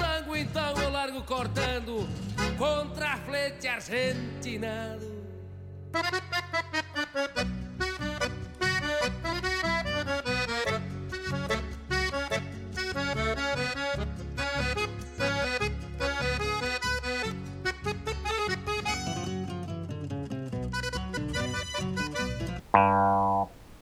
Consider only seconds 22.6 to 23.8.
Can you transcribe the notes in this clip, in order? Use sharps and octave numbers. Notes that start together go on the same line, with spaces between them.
G2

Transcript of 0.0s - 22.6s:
então eu largo cortando contra a flete argentinado.